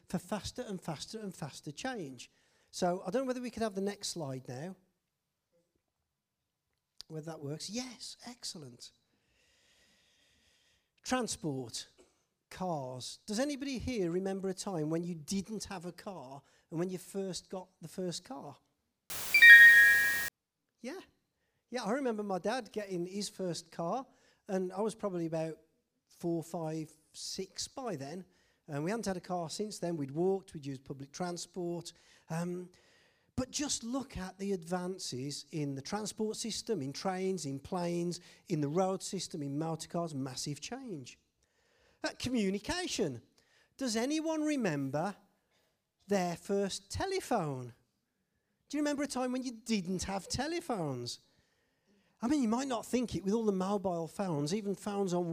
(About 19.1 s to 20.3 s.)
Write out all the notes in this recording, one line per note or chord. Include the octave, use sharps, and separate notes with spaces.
D7
A#6
G#6